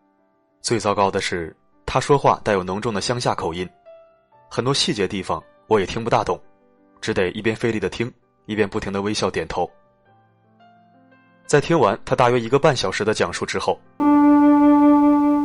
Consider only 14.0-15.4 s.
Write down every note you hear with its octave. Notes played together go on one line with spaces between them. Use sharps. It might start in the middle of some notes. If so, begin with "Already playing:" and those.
Already playing: D4